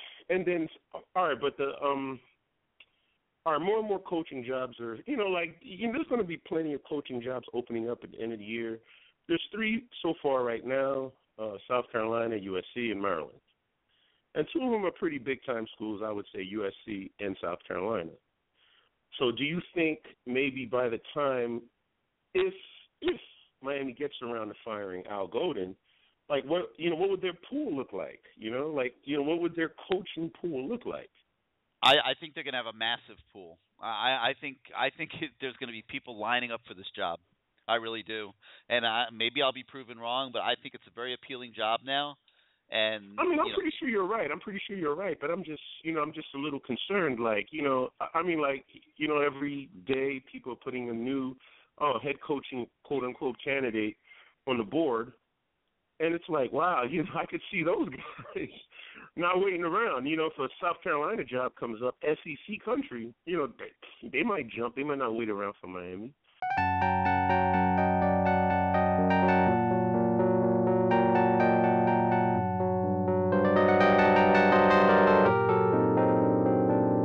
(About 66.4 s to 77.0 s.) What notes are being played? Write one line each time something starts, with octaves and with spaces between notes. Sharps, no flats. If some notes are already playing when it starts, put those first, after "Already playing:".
F#5
G5
F#2 F#5 A5
F#3 G5 A#5
F#2 F#5 A5
F#3 G5 A#5
F#2 F#5 A5
F#3 D#5 G5
F#2 D5 F#5
F#3 F#5 A5
F#2 F#5 A5
F#3 D#5 G5
F#2
G5 A#5
F#3
F#5 A5
A#2
F#3
A#2
F#3
A#2
F#3
A#2 G5 A#5
F#3 F#5 A5
A#2 D#5 G5
F#3 F#5 A5
A#2 G5 A#5
F#3 F#5 A5
G2
F#3
G2
F#3
G2 C5
D5
F#3 D#5
F#5
G2 D#5 G5
F#5 A5
F#3
G5 A#5
G2
F#5 A5
F#3 C5 D#5
C5 D#5
G2
A#4 D5
F#3
A4 C5
A#2 G4 A#4
F#3 F#4 A4
A#2 C4 D#4
F#3 C4 D#4
A#2 D4
F#3 C4
A#2 D4